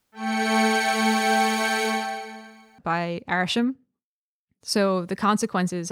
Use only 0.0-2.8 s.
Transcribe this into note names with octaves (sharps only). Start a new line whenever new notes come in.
A3 G5 C#7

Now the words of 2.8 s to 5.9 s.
by Arishem. So the consequences